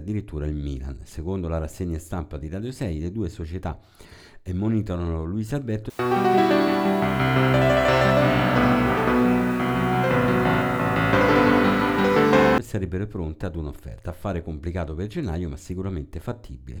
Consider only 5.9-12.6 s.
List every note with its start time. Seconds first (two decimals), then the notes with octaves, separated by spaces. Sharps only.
5.99 B2 F#4 F#5
6.11 G3 G4 G5
6.24 F#4 F#5
6.33 G3 E4 E5
6.50 G3 D4 D5
6.68 G3
6.85 G3
7.02 C2
7.20 C2
7.36 C3
7.54 C2 D5
7.62 E5
7.70 C2 D5
7.77 E5
7.85 D5
7.88 C3 E5
8.01 D5
8.05 G3 E5
8.17 D4 D5
8.22 B1
8.39 B1
8.56 A2 B3 B4
8.73 B1
8.86 B1 G4
8.97 A4
9.07 B2 B3 B4
9.25 F#3
9.42 F#3
9.59 C2
9.76 F#3
9.93 C2
10.04 C5
10.10 A1 B3 B4
10.28 F#3
10.45 A1
10.62 A1
10.79 A1
10.96 A1
11.13 G2 C5
11.21 B4
11.29 D3 A4
11.35 B3 B4
11.47 G2
11.64 G3
11.82 G2
11.98 G3
12.04 B4
12.16 D3 A3 A4
12.32 D2 C4 C5